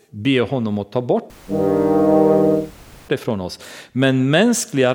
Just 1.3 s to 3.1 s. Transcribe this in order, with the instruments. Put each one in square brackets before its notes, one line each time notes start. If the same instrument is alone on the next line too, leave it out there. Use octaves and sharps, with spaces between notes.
[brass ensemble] G2 D#3